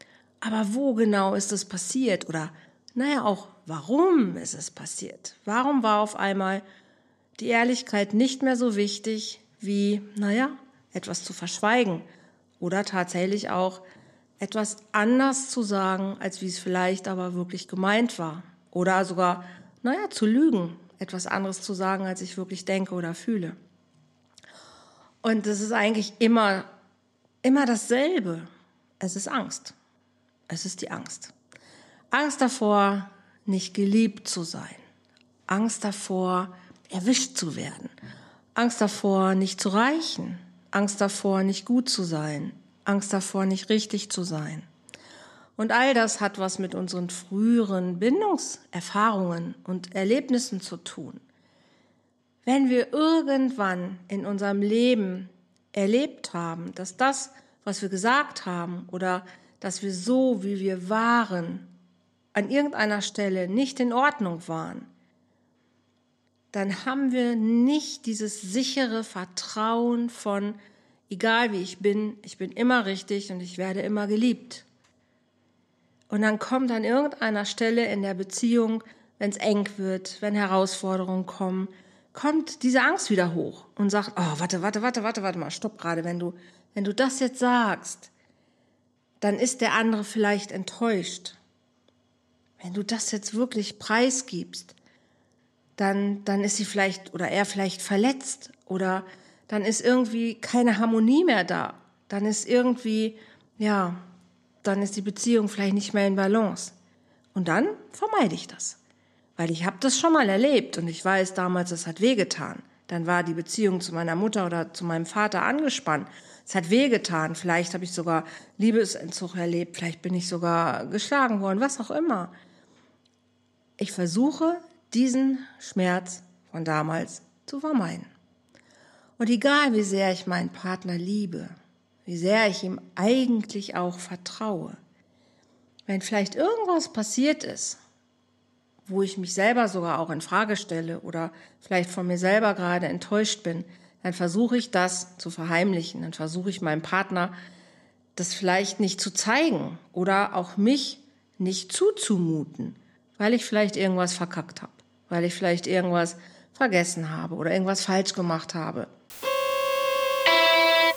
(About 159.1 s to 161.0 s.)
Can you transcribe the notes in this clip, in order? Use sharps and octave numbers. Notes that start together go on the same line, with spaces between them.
C5 C#5
E5 B5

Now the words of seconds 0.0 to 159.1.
Aber wo genau ist es passiert? Oder naja, auch warum ist es passiert? Warum war auf einmal die Ehrlichkeit nicht mehr so wichtig wie, naja, etwas zu verschweigen oder tatsächlich auch etwas anders zu sagen, als wie es vielleicht aber wirklich gemeint war. Oder sogar, naja, zu lügen, etwas anderes zu sagen, als ich wirklich denke oder fühle. Und es ist eigentlich immer, immer dasselbe. Es ist Angst. Es ist die Angst. Angst davor, nicht geliebt zu sein. Angst davor, erwischt zu werden. Angst davor, nicht zu reichen. Angst davor, nicht gut zu sein. Angst davor, nicht richtig zu sein. Und all das hat was mit unseren früheren Bindungserfahrungen und Erlebnissen zu tun. Wenn wir irgendwann in unserem Leben erlebt haben, dass das, was wir gesagt haben oder dass wir so, wie wir waren, an irgendeiner Stelle nicht in Ordnung waren, dann haben wir nicht dieses sichere Vertrauen von, egal wie ich bin, ich bin immer richtig und ich werde immer geliebt. Und dann kommt an irgendeiner Stelle in der Beziehung, wenn es eng wird, wenn Herausforderungen kommen, kommt diese Angst wieder hoch und sagt, oh, warte, warte, warte, warte, warte mal, stopp gerade, wenn du, wenn du das jetzt sagst, dann ist der andere vielleicht enttäuscht. Wenn du das jetzt wirklich preisgibst, dann, dann ist sie vielleicht oder er vielleicht verletzt oder dann ist irgendwie keine Harmonie mehr da. Dann ist irgendwie, ja, dann ist die Beziehung vielleicht nicht mehr in Balance. Und dann vermeide ich das. Weil ich habe das schon mal erlebt und ich weiß damals, es hat wehgetan. Dann war die Beziehung zu meiner Mutter oder zu meinem Vater angespannt. Es hat wehgetan. Vielleicht habe ich sogar Liebesentzug erlebt. Vielleicht bin ich sogar geschlagen worden. Was auch immer. Ich versuche, diesen Schmerz von damals zu vermeiden. Und egal wie sehr ich meinen Partner liebe, wie sehr ich ihm eigentlich auch vertraue, wenn vielleicht irgendwas passiert ist, wo ich mich selber sogar auch in Frage stelle oder vielleicht von mir selber gerade enttäuscht bin, dann versuche ich das zu verheimlichen, dann versuche ich meinem Partner das vielleicht nicht zu zeigen oder auch mich nicht zuzumuten, weil ich vielleicht irgendwas verkackt habe, weil ich vielleicht irgendwas vergessen habe oder irgendwas falsch gemacht habe.